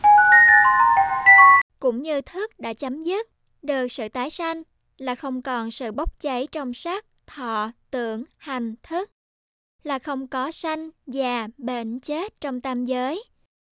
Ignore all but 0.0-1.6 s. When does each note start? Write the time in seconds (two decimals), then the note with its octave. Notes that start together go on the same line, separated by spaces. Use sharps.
0.04 G#5
0.18 F#6
0.32 A#6
0.48 A6
0.65 C6
0.80 A#5
0.97 G5
1.26 B6
1.38 C#6